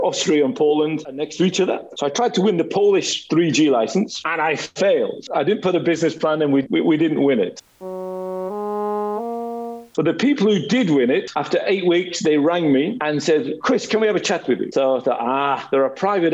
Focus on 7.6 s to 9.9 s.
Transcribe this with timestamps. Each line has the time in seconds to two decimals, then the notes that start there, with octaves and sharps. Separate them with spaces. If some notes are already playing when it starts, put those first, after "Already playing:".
7.82 F#3
8.50 G#3
9.19 A#3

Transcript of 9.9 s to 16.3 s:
But the people who did win it, after eight weeks, they rang me and said, "Chris, can we have a chat with you?" So I thought, ah, they're a private